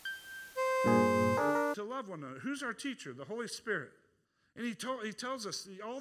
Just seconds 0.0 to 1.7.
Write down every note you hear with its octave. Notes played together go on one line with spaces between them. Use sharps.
G6
C5
G2 A#2 G#4
D3 D4 G#4 A#4
A#4